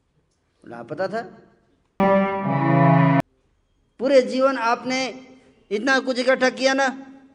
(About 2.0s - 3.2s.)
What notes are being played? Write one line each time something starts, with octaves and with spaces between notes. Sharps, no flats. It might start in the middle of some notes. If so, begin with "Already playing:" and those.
Already playing: G3
C#3 E3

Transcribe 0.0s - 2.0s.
बोला पता था।